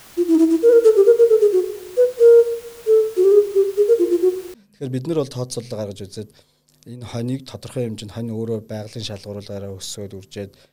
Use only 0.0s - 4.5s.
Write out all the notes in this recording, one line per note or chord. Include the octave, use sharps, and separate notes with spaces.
F4
E4
D#4
E4
E4
A#4
B4
A#4
A4
G4
A#4
A#4
A4
G#4
F#4
B4
A#4
A4
F#4
G4
G#4
G4
G#4
A#4
F4
F4
F#4